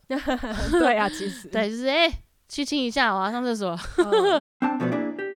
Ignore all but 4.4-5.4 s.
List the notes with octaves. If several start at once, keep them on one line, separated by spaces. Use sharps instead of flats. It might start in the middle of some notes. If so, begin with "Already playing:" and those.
C4 D4 A5
B2 F3 A3 B3 D4
A#3 D4 E4 G#4 D5
G4